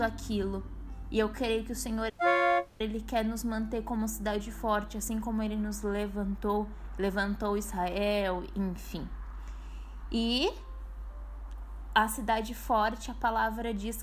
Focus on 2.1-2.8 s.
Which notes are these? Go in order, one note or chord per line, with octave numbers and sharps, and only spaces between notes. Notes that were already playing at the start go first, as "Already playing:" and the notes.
F4 C#5 F5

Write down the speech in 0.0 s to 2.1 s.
aquilo. E eu creio que o Senhor